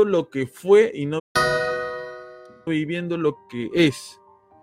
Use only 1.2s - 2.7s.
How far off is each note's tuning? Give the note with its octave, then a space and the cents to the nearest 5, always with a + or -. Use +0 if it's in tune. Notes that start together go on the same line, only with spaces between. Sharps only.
F#4 -15 B4 +0 D#5 +10